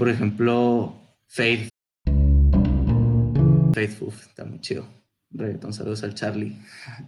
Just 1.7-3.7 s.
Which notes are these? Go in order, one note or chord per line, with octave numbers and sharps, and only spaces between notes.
C#2
E1 G3 D4
C2
D2 A#2
C#3 E3